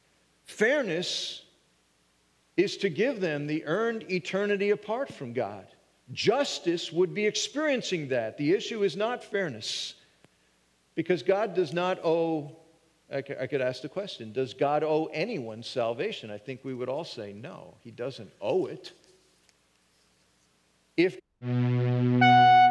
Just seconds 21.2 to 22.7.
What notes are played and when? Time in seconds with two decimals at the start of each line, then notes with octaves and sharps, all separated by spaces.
21.40 B2
22.21 F#5